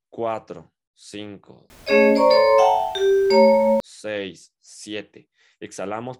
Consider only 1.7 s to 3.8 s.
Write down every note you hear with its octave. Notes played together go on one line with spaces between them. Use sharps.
A3 C#4 G#4 C#5 D#5
C5 D5 A#5 C#6
A4 C#5 A#5 C6
E5 F#5 G5 A5
G4
A3 C#5 A#5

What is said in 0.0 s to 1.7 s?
4, 5,